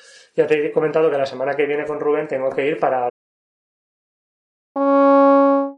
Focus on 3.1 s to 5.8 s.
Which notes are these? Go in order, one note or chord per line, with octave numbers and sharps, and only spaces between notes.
C#4